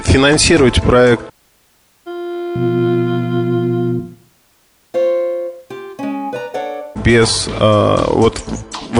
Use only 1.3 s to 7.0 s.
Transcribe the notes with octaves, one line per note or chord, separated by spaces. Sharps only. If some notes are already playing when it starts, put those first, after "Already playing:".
F4
B2 F3
F4 C5 C#5
F4 G4
G#3 C#4
B4 D5 A#5
D4 A4 C#5 D5 F#5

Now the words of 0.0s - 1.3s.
Финансировать проект